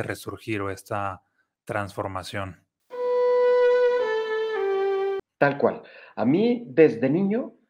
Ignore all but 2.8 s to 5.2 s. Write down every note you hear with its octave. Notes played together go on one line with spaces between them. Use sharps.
B4
A4
G4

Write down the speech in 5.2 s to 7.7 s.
Tal cual. A mí desde niño